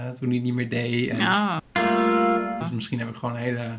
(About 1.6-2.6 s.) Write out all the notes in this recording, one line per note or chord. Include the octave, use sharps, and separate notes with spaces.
G3 A3 A#3 F4